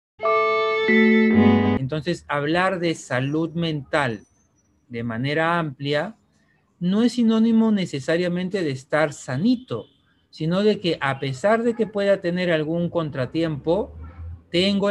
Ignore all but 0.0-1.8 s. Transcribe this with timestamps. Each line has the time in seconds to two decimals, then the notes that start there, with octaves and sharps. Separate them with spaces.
0.23 A4 E5 D6
0.88 A3 F#4 B6
1.33 G2 G#3 B3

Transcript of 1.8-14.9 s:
entonces hablar de salud mental de manera amplia no es sinónimo necesariamente de estar sanito, sino de que a pesar de que pueda tener algún contratiempo, tengo